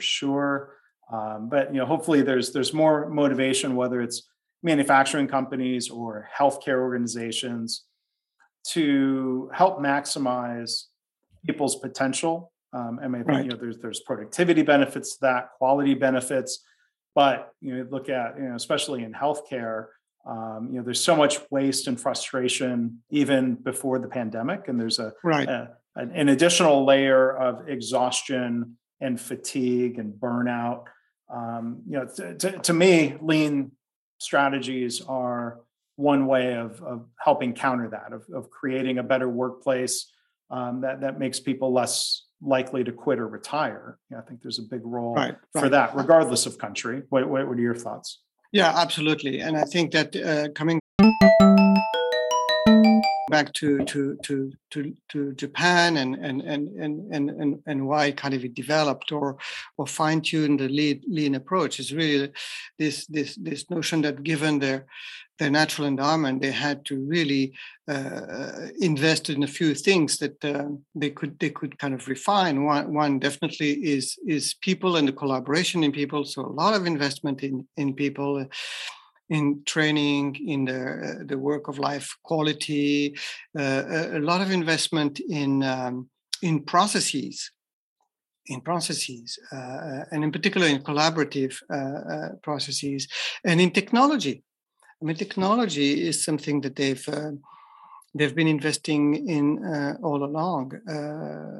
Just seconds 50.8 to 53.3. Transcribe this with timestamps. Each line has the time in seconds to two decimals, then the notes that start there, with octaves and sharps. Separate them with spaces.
50.99 G3
51.03 A3 A5
51.21 G3 E5
51.40 G3 E6
51.58 A5
51.76 A5
51.94 B4
52.12 D#5
52.31 B5
52.49 D#5
52.66 A3 D#5
52.84 G5
53.03 G5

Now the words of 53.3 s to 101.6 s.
back to to to to to Japan and and and and and and why kind of it developed or or fine tuned the lean approach is really this this this notion that given their their natural endowment, they had to really uh, invest in a few things that uh, they could they could kind of refine. One one definitely is is people and the collaboration in people. So a lot of investment in in people in training, in the, the work of life quality, uh, a, a, lot of investment in, um, in processes, in processes, uh, and in particular in collaborative uh, uh processes, and in technology. I mean, technology is something that they've uh, they've been investing in uh, all along